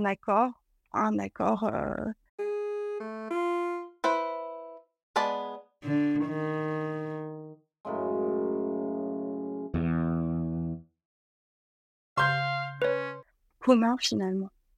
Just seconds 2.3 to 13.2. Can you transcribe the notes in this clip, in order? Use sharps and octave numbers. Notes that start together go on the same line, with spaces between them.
G#4
A3
F4
E4 B4 C5
G#3 B3 B4 D5 A5
D3
D#3
F#2 A2 C#3 G#3
E2
C#3 F5 C6 G6
C#4 B4 C#5